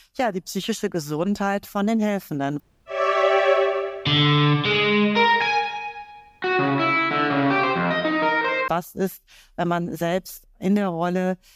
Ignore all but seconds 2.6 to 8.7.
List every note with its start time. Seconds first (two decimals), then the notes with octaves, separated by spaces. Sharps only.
2.84 G4 C#5 D5 E5
4.07 D3
4.65 G#3
5.17 A#4
5.42 G#5
6.44 F#4
6.59 C#3
6.79 E4
7.11 D3
7.30 C#3
7.50 G4
7.63 C5
7.76 F2
7.91 D#5
8.05 D#4
8.22 A#4
8.44 C5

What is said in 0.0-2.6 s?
ja, die psychische Gesundheit von den Helfenden.